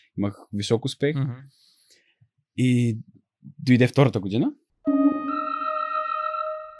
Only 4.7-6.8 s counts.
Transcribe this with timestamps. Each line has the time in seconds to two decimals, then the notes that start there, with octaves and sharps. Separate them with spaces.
4.87 C#4 D4 D#5
5.28 E6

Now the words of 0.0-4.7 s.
Имах висок успех. Мгм. И дойде втората година,